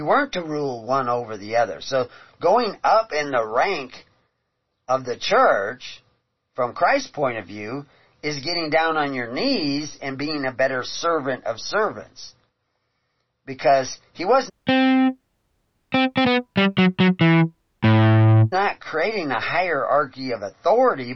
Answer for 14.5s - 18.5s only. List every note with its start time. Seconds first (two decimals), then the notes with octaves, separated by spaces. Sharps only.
14.69 C4
15.94 C4
16.17 C4
16.26 B3
16.57 G3
16.78 F#3
17.00 F#3
17.21 E3
17.84 A2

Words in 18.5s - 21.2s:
not creating a hierarchy of authority,